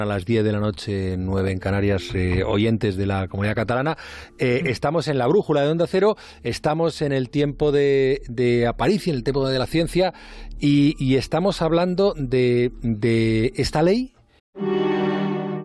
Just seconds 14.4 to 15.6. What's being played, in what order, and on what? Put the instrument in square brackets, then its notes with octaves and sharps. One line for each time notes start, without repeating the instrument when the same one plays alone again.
[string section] D#3 G3 D4 F#4